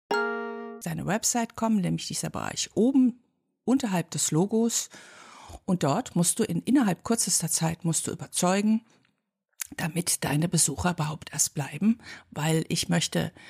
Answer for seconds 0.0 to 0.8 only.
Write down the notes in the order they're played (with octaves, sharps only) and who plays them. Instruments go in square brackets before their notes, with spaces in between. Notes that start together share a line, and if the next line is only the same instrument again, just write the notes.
[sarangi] A#3 [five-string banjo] G#4 [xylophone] A#5 F6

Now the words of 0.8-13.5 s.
deine Website kommen, nämlich dieser Bereich oben unterhalb des Logos. Und dort musst du in innerhalb kürzester Zeit musst du überzeugen, damit deine Besucher überhaupt erst bleiben, weil ich möchte